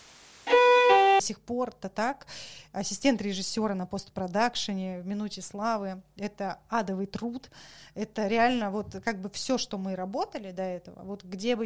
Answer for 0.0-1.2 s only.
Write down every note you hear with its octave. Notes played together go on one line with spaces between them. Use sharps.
B4
G4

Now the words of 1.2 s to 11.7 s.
сих пор это так. Ассистент режиссера на постпродакшене, в минуте славы. Это адовый труд. Это реально вот как бы все, что мы работали до этого, вот где бы